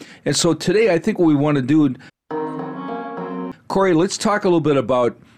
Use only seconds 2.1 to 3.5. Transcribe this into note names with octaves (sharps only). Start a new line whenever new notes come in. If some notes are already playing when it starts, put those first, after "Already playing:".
D#3 C4
F#3
C#4
A#3
F#3 C4